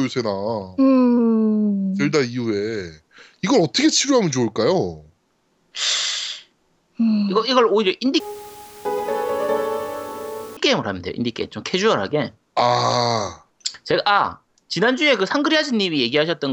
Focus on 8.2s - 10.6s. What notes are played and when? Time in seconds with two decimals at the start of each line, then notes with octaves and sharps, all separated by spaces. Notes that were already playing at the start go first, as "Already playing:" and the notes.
Already playing: G#4
8.85 G#4 B4
8.98 B4
9.08 A4 C#5
9.29 C#5
9.40 D5
9.49 A4 C#5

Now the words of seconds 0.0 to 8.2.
요새 나. 음. Zelda 이후에. 이걸 어떻게 치료하면 좋을까요? 음. 이거 이걸 오히려 인디